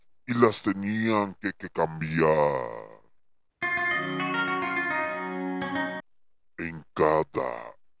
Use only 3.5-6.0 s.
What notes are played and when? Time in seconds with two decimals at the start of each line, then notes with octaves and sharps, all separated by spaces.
3.63 F4
3.77 F4
3.91 D#3 F#3 C#4 D#5
4.20 F#4
4.34 A#4
4.48 F#4
4.62 F4
4.76 F4
4.90 D#4
5.04 F#3 C#4
5.62 C#4
5.75 D#4